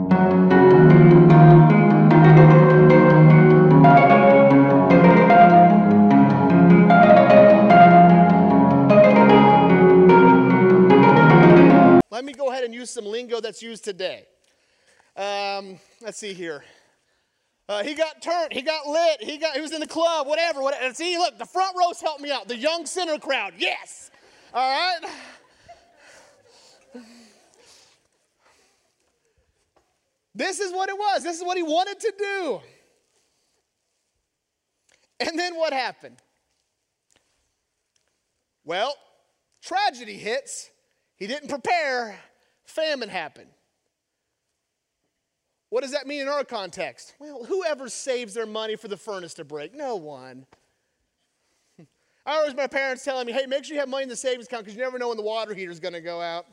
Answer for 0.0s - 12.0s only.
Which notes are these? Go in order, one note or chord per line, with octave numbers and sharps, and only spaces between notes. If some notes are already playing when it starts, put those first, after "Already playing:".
Already playing: F#2
F#3
F#2
C#3 F#4
D#2
F3
D#2
D#3 F4
D#2
G#3
D#2
D#3 F4
F#4
D#2
C5
F#3 C5
D#2
D#3 C5
D#2
F#3
D#2
C#3
F5
C#2
C#5
G#3 C#5
C#2
C#3
F#2
F3 C5
A#4
G#3
C5
F3 F5
G#2
G#3
G#2
C#3
F#2
F3
G#3
A#2 F5
D#5
C2
C#5
G#3 D#5
C2
F3 F5
F#2
G#3
F#2
C#3
C#2
G#3 D#5
C5
C#2
A#4
C#3 G#4
F2
F#3
F2
C3 A#4
C2
F#3
C2
C#3 G#4
A#4
D#2
A#4
F3 F#4
D#4
G#3
C#4
C3 F4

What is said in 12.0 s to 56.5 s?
Let me go ahead and use some lingo that's used today. Um, let's see here. Uh, he got turned. He got lit. He got. He was in the club. Whatever. Whatever. See, look, the front rows helped me out. The young sinner crowd. Yes. All right. This is what it was. This is what he wanted to do. And then what happened? Well, tragedy hits. He didn't prepare, famine happened. What does that mean in our context? Well, whoever saves their money for the furnace to break? No one. I always my parents telling me, hey, make sure you have money in the savings account because you never know when the water heater is going to go out.